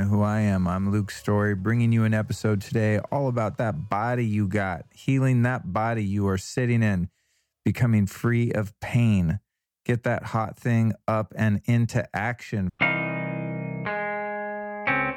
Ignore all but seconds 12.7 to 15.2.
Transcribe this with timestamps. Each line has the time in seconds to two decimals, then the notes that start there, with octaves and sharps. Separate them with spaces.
12.81 C2 E3 D#4 F5
13.86 G#3
14.87 C#2 C4 C#4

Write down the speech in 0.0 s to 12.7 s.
who I am. I'm Luke Story, bringing you an episode today all about that body you got, healing that body you are sitting in, becoming free of pain. Get that hot thing up and into action,